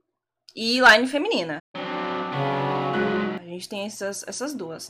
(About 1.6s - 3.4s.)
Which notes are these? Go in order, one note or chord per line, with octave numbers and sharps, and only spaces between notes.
F#3 C4 D4
C#3 F#3 B3
G#2 F#3 G#3 F#6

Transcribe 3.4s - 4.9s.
A gente tem essas, essas duas.